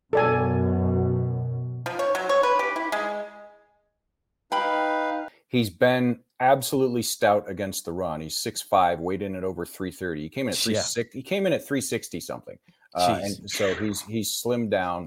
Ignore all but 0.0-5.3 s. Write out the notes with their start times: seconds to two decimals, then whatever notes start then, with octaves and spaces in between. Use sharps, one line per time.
0.13 F#2 B2 A4 D5 G#5
1.86 F3
1.99 C#5
2.15 F#3
2.29 C#5
2.43 B4
2.59 G4
2.76 E4
2.92 G#3
4.52 D#4 B4 F5 G5 B5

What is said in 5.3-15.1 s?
he's been absolutely stout against the run. He's 6'5", weighed in at over 330. He came in at 360, yeah. he came in at 360 something. Uh, and so he's he's slimmed down.